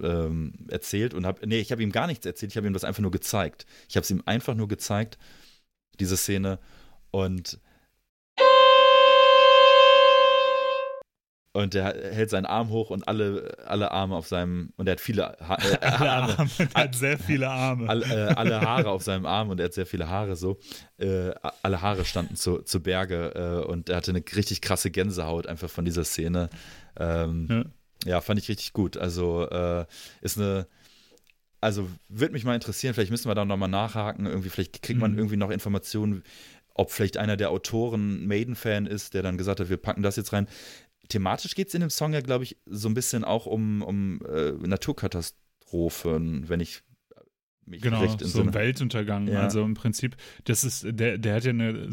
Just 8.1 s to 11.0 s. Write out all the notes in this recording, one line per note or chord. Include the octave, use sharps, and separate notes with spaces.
C5 C#5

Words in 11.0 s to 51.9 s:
und der hält seinen Arm hoch und alle, alle Arme auf seinem, und er hat viele ha äh, alle Arme. er hat sehr viele Arme. Alle, äh, alle, Haare auf seinem Arm und er hat sehr viele Haare so. Äh, alle Haare standen zu, zu Berge äh, und er hatte eine richtig krasse Gänsehaut einfach von dieser Szene. Ähm, ja. ja. fand ich richtig gut. Also äh, ist eine, also würde mich mal interessieren, vielleicht müssen wir da nochmal nachhaken, irgendwie, vielleicht kriegt man mhm. irgendwie noch Informationen, ob vielleicht einer der Autoren Maiden-Fan ist, der dann gesagt hat, wir packen das jetzt rein thematisch geht es in dem Song ja, glaube ich, so ein bisschen auch um, um äh, Naturkatastrophen, wenn ich mich genau, recht so ein Weltuntergang. Ja. Also im Prinzip, das ist, der, der hat ja eine